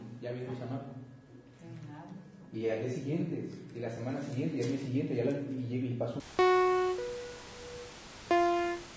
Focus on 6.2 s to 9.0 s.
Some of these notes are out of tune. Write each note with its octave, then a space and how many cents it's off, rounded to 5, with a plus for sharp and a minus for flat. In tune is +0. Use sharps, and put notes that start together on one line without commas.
F#4 -15
B4 -25
F4 -15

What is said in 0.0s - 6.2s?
ya viene Y al día siguiente, y la semana siguiente, y al día siguiente, ya y, pasó